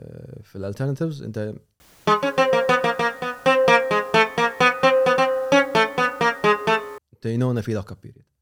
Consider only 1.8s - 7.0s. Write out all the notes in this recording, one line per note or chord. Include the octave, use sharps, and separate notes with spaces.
G#3
C#4
C4
A#3
B3
A#3
A#3
B3
C4
A#3
G#3
A3
A#3
B3
C4
B3
C4
C#4
A3
B3
A#3
G#3
A3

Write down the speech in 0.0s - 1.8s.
في ال alternatives انت